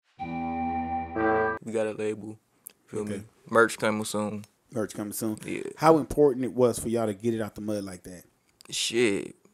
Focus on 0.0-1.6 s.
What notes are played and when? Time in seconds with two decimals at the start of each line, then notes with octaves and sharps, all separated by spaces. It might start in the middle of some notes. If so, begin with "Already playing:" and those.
0.19 E2 G5
1.16 A2 E4 G4